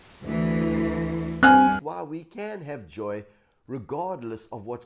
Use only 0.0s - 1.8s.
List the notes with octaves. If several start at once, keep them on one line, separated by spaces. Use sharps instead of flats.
D2 E3
G2 C4 G#5 F6 F#6